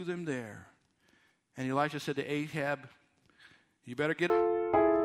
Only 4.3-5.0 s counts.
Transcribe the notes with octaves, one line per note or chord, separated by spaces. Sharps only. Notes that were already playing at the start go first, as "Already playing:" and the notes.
Already playing: F4 A4
E4 G#4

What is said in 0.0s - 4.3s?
them there. And Elisha said to Ahab, You better get